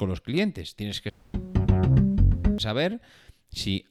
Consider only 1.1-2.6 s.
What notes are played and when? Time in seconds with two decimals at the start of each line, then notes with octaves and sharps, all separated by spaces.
1.34 F#3
1.55 F#2
1.68 F#2
1.83 C2
1.97 G3
2.18 F#1
2.31 F2
2.44 G#3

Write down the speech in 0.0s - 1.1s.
con los clientes, tienes que